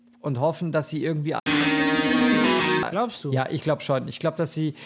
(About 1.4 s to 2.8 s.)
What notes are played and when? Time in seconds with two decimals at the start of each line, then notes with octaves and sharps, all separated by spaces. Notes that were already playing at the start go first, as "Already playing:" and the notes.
1.47 D#3 D4
1.54 D3
1.61 D#3 C#4
1.79 C#4
1.95 C4
2.06 B3
2.19 B3
2.31 G#3
2.43 E3 F#3
2.60 D#3 F#3